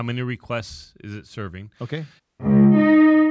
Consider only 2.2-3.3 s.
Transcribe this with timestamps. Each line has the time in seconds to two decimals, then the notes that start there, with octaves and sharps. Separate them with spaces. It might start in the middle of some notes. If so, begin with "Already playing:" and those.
2.43 C#2
2.76 D#4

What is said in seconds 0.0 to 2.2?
many requests is it serving? Okay,